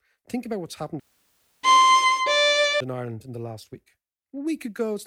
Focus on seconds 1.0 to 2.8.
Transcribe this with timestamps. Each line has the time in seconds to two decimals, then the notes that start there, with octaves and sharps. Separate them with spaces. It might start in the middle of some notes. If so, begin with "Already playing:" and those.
1.65 C6
2.27 D5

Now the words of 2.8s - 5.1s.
in Ireland in the last week. A week ago, it's